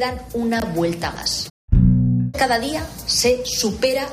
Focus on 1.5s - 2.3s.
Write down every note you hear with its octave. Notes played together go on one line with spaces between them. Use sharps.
B2 F#3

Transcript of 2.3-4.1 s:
Cada día se supera